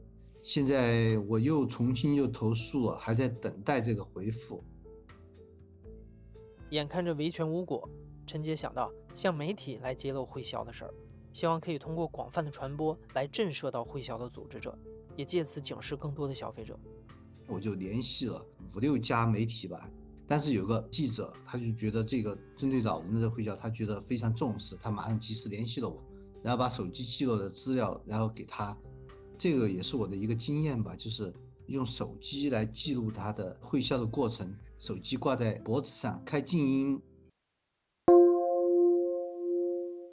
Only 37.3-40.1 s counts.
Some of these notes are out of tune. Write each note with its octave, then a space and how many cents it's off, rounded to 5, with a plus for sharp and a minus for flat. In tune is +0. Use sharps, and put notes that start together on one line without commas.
F4 +0 C5 +25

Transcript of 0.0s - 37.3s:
现在我又重新又投诉了，还在等待这个回复。眼看着维权无果，陈杰想到向媒体来揭露会销的事儿，希望可以通过广泛的传播来震慑到会销的组织者，也借此警示更多的消费者。我就联系了五六家媒体吧，但是有个记者他就觉得这个针对老人的会销，他觉得非常重视，他马上及时联系了我。然后把手机记录的资料，然后给他，这个也是我的一个经验吧，就是用手机来记录他的会销的过程，手机挂在脖子上开静音，